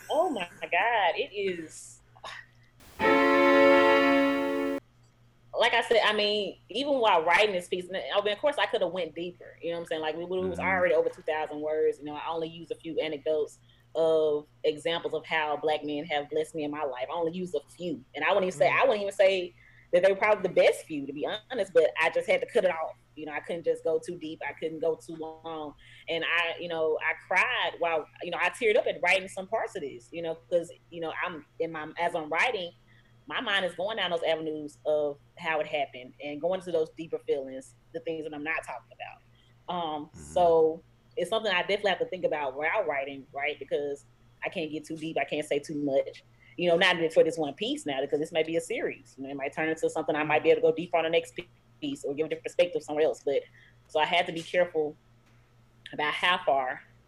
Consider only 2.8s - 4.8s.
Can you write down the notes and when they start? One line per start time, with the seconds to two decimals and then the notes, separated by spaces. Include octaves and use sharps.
3.03 C#4 F4 A4